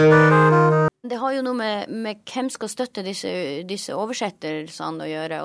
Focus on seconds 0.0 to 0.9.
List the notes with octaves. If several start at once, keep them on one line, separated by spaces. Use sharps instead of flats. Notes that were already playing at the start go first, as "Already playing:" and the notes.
Already playing: D#3
B4 D5
G#4 C5
F4
D#4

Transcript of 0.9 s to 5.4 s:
Det har jo noe med, med hvem skal støtte disse, disse, oversettelsene å gjøre.